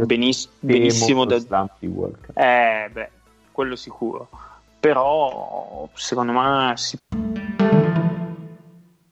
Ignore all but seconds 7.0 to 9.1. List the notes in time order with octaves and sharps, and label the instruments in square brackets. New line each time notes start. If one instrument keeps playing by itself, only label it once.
[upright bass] A3
G3
[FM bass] G3 [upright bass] A3
[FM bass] D3
E3
[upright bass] F3
[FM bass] E3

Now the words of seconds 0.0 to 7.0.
io beniss- benissimo. da- di World Cup. Eh, beh, quello sicuro. Però secondo me si